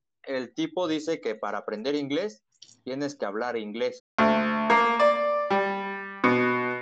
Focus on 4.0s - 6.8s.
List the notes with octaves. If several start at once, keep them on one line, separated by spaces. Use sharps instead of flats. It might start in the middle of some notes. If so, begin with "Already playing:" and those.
D2
A#3
D5
G3
B2